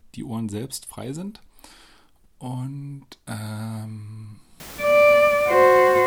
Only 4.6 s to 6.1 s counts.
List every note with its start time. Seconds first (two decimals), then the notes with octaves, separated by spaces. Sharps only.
4.82 D5
5.48 F#4 C5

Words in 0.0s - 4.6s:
die Ohren selbst frei sind. Und ähm,